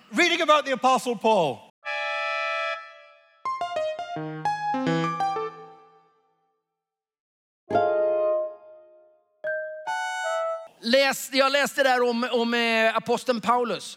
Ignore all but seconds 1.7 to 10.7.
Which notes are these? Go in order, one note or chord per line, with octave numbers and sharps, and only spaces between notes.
D5 E5 G#5
C6
F5
D#5
F5
D#3
G#5
C4
E3
D6
G5
A4
F4 G#4 A4 D#5 F5
D#5 G6
F#5 A5
E5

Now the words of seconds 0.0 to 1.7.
reading about the Apostle Paul.